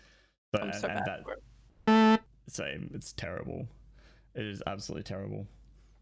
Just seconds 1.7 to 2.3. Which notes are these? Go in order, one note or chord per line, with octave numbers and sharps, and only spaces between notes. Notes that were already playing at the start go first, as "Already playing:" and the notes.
A3